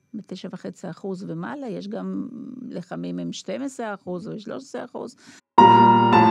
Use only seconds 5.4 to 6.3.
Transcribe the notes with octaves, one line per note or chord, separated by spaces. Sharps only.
A#2 G3 A#5
A2 F3 A5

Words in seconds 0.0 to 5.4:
בתשע וחצי אחוז ומעלה, יש גם לחמים עם 12 אחוז או 13 אחוז,